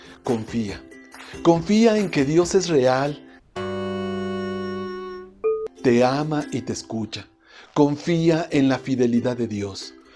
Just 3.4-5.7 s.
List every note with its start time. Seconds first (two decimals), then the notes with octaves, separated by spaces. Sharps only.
3.56 G2 F#4
5.44 A4